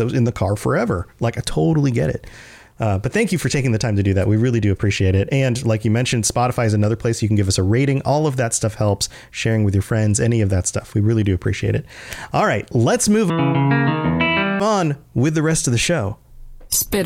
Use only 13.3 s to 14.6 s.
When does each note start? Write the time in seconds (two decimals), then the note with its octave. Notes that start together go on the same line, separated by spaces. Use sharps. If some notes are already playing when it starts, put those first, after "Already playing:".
Already playing: E3
13.39 C#3
13.55 C#3
13.71 A#3
13.87 D#3
14.04 E2
14.21 E4
14.37 G3